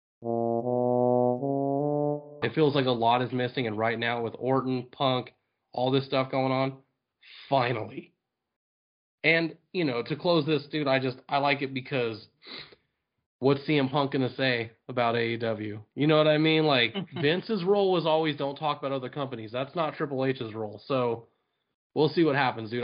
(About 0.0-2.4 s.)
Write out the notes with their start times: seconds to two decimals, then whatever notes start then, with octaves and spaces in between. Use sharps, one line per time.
0.24 A#2
0.63 B2
1.41 C#3
1.80 D3